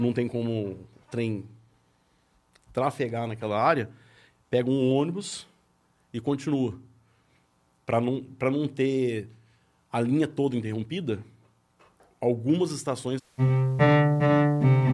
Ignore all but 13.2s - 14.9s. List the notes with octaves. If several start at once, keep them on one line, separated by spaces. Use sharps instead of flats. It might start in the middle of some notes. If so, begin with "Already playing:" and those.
C3
D3
D3
C3